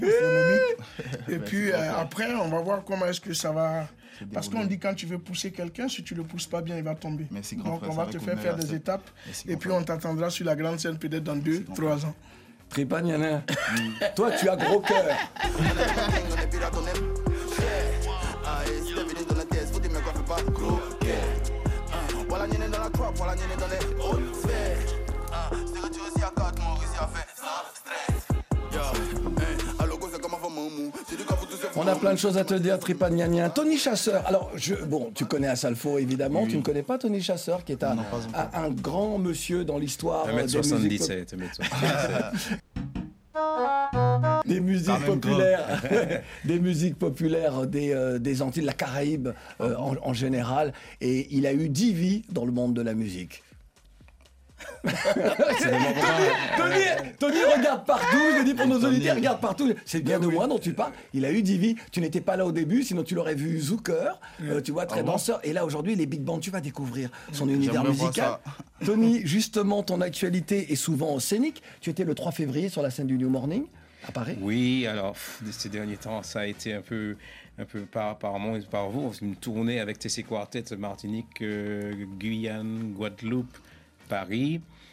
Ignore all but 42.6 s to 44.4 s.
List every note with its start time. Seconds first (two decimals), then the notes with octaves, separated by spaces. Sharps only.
42.76 C#3
42.95 D#3
43.35 D#4
43.56 B3
43.64 C#4
43.93 B2 B3
44.23 D#4